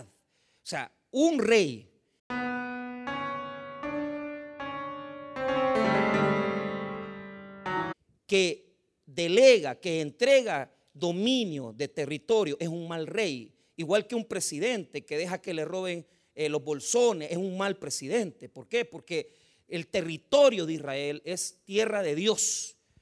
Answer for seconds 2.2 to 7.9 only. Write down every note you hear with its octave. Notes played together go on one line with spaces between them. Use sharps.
B3
C#4
D4
C#4
C4
C#4
C4
A3
G3
G#3
G3
F#3
E3